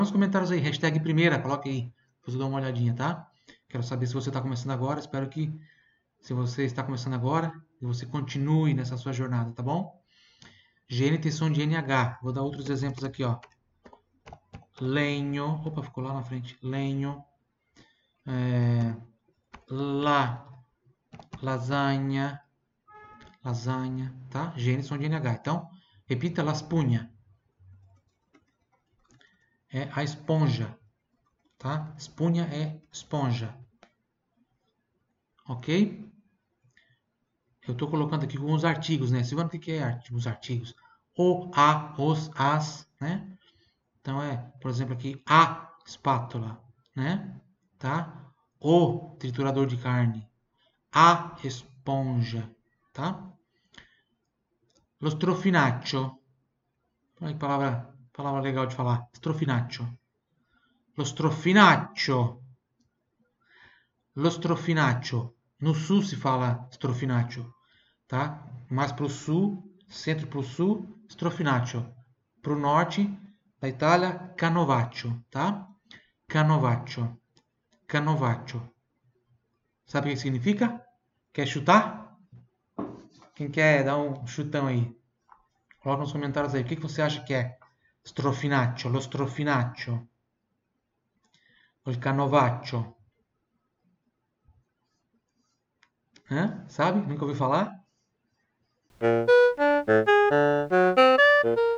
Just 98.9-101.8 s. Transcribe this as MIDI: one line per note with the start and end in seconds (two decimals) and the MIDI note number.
99.02 99.21 46
99.28 99.48 71
99.59 99.79 62
99.87 99.99 45
100.07 100.28 68
100.31 100.62 50
100.71 100.90 54
100.97 101.13 60
101.18 101.43 74
101.44 101.54 46
101.56 101.74 70